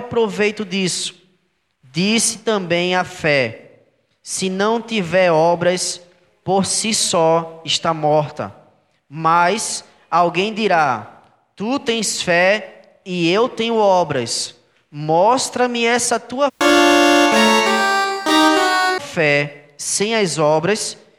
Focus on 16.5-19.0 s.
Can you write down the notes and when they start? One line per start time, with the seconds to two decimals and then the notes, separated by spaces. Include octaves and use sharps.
16.61 D4 F4 C#5
17.32 A3 C#5 A#5
17.66 G4
18.26 D#4 G4 A#5
18.57 F#4